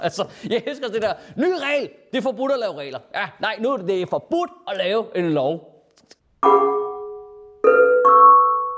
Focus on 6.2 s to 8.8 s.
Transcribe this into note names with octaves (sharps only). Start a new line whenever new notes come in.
G#4 F#5 G5 B5 D6
A4 B4
C#6 E6